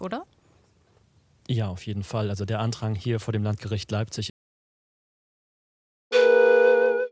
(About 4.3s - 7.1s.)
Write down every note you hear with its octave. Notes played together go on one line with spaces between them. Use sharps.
A#3 G#4 A#4 B4